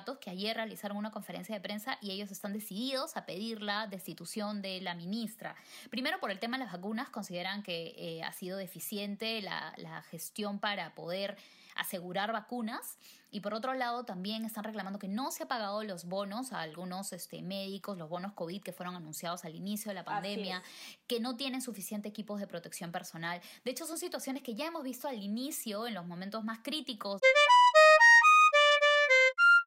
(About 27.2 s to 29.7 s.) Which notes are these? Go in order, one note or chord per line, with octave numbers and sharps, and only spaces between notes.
C5
D5
B5
D#5
A#5
D#6
D5
D5
C5
F6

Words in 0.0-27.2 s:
que ayer realizaron una conferencia de prensa y ellos están decididos a pedir la destitución de la ministra. Primero, por el tema de las vacunas, consideran que eh, ha sido deficiente la gestión para poder asegurar vacunas. Y por otro lado, también están reclamando que no se ha pagado los bonos a algunos este, médicos, los bonos COVID que fueron anunciados al inicio de la pandemia, que no tienen suficiente equipos de protección personal. De hecho, son situaciones que ya hemos visto al inicio, en los momentos más críticos